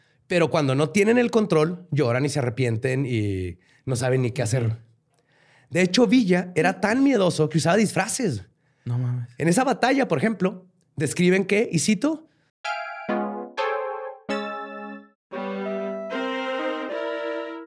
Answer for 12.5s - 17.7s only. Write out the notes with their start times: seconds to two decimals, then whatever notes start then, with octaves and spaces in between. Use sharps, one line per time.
12.64 E5 F5 G5 G#5 F6 D7
13.09 G#3 B3 C#4 F4
13.57 G#4 A4 C5 C#5 G5 G#5
14.29 G#3 C#4 E6 A6
15.33 G3 B3 C#5
15.66 E5
16.10 C4 A#4 C5
16.59 D#4
16.90 E4 A#4 D5